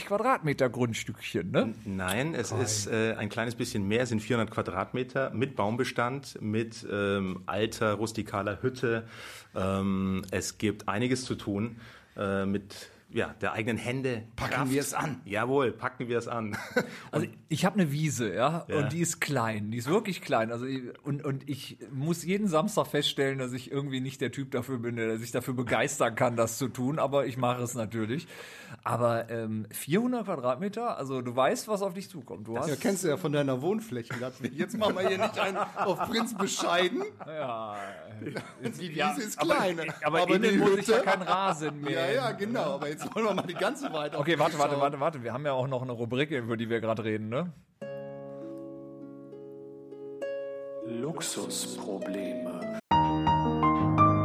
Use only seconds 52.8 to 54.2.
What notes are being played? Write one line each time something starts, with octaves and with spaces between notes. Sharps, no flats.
D#2 A#5
D#3
D#2 A#5
A#3
D#3 C6
G#1
G#2 D6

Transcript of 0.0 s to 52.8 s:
Quadratmeter Grundstückchen, ne? Nein, es ist äh, ein kleines bisschen mehr, es sind 400 Quadratmeter mit Baumbestand, mit ähm, alter, rustikaler Hütte. Ähm, es gibt einiges zu tun äh, mit ja, der eigenen Hände. Packen wir es an. Jawohl, packen wir es an. Also ich habe eine Wiese, ja, Ja. und die ist klein, die ist wirklich klein. Also ich, und und ich muss jeden Samstag feststellen, dass ich irgendwie nicht der Typ dafür bin, der sich dafür begeistern kann, das zu tun. Aber ich mache es natürlich. Aber ähm, 400 Quadratmeter, also du weißt, was auf dich zukommt. Du hast Ja, kennst du ja von deiner Wohnfläche. Jetzt machen wir hier nicht einen auf Prinz bescheiden. ja, Die Wiese ja, ist aber- klein. aber, innen muss ich ja kein Rasen mehr. Ja, ja, genau. Aber jetzt wollen wir mal die ganze Weite. Okay, warte, warte, warte, warte. Wir haben ja auch noch eine Rubrik, über die wir gerade reden, ne? Luxusprobleme.